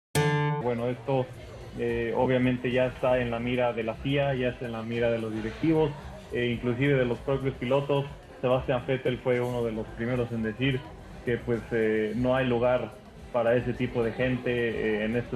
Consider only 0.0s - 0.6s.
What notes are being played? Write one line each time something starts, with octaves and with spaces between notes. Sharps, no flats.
D3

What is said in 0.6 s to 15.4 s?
bueno esto obviamente ya está en la mira de la FIA ya está en la mira de los directivos e inclusive de los propios pilotos. Sebastián Vettel fue uno de los primeros en decir que pues eh, no hay lugar para ese tipo de gente eh, en este